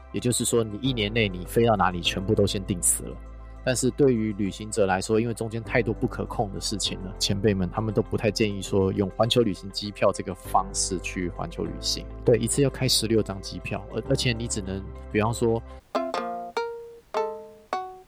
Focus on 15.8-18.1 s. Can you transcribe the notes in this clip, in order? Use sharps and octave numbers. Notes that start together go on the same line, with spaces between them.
C4 F4 E5
F3 A#3
A#4
G#3 A4
F#4